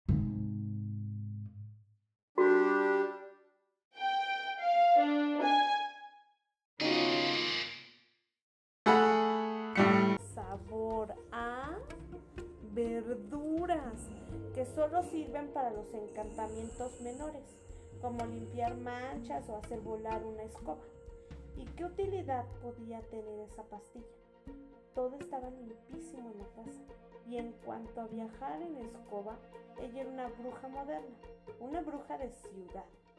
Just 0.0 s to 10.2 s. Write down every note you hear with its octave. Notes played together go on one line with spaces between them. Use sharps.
G#2 C3
G3 D4 F#4 G4
G5
F5
D4
G#5
C#3 A#3 B3 D#4 F4 F#4 G#4
A3 G#4 F#5 B5
A2 G3 C#7